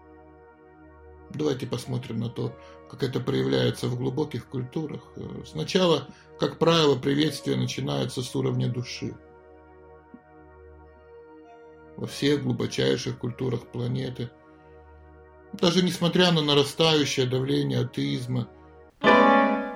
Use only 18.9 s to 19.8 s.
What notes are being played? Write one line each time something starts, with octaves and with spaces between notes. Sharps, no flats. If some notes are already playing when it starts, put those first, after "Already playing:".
G#3 A3 B3 C#4 B4 D5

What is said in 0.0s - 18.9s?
Давайте посмотрим на то, как это проявляется в глубоких культурах. Сначала, как правило, приветствие начинается с уровня души. Во всех глубочайших культурах планеты, даже несмотря на нарастающее давление атеизма–